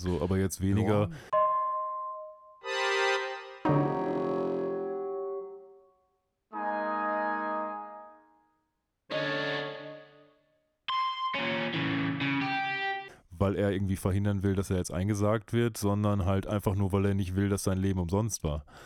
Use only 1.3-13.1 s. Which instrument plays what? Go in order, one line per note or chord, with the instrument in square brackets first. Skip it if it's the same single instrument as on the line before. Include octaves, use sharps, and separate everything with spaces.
[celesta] D#5 C6
[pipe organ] G4 A#4 C5 A5 B5 D#6
[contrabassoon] F1 [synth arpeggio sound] D3 D#4 [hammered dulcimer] F#3 G4 [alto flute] C#5
[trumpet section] G#3 A#3 D#4 G#5 D#6
[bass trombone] D3 [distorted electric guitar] C#4 D4 [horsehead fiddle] C#5 [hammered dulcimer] D#5
[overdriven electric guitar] C6
A#2 C#4
C#3 E3
C#3
G4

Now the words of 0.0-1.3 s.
So, aber jetzt weniger,